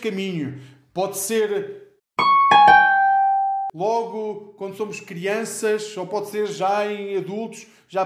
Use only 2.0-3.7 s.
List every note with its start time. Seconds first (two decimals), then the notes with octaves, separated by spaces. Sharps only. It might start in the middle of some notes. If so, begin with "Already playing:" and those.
2.19 C#6
2.51 G#5
2.67 G5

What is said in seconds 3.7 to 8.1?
logo quando somos crianças, ou pode ser já em adultos, já